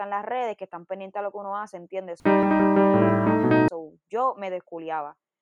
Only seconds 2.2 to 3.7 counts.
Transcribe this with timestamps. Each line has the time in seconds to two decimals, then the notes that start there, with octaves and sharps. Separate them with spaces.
2.25 G3 D#4
2.43 G3
2.51 D#4
2.60 G3
2.76 G3
2.94 A2
3.02 E4
3.10 G3
3.26 A3 D#4
3.44 B2
3.51 D#4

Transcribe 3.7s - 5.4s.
So, yo me desculiaba.